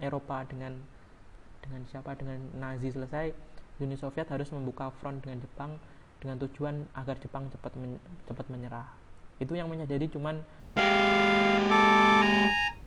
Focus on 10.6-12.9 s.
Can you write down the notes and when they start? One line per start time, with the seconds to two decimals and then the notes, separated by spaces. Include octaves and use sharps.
10.77 G#3 G4 F5
11.71 A4 D6
12.21 G#5 A#5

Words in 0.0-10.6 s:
Eropa dengan dengan siapa? Dengan Nazi selesai Uni Soviet harus membuka front dengan Jepang dengan tujuan agar Jepang cepat men, cepat menyerah. Itu yang menyadari cuman